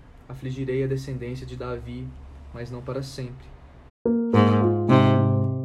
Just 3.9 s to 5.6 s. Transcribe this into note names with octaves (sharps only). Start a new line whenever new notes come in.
A#3
G#2 A#3
F4
G#2 C3
G#2